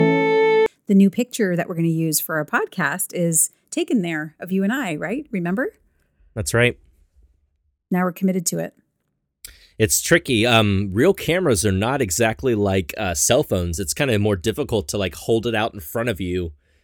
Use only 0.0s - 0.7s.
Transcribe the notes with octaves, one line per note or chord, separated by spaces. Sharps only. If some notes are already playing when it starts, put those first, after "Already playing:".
Already playing: E3 A3 C#4 A4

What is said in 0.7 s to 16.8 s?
the new picture that we're going to use for our podcast is taken there of you and I. Right? Remember? That's right. Now we're committed to it it's tricky. Um, real cameras are not exactly like uh, cell phones. It's kind of more difficult to like hold it out in front of you